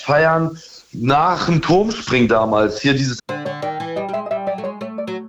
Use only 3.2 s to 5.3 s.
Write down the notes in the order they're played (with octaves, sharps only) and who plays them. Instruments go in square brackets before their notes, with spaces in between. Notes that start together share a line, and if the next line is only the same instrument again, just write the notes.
[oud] D3 [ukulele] C5
[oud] D3 [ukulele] C#5
[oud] D#3 [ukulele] D5
[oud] E3
[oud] G3 [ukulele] D#5
[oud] G3
[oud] G#3 [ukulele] E5
[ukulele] D#5
[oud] G3 [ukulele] E5
[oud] F#3 [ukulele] D5
[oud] A3
[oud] G#3 [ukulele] C#5
[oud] A3 [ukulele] C#5
[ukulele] D5
[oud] F#3